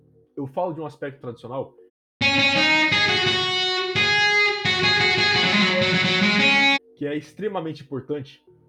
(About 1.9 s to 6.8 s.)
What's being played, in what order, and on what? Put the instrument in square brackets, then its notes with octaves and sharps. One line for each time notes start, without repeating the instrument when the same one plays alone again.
[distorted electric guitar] C#4
C#4
D#4
G#4
F#4
F#4
G#4
F#4
G#4
F#4
G#4
F#4
F#3
G#3
F#3
F#3
F#3
F#3
G#3
C#4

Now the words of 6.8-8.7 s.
que é extremamente importante,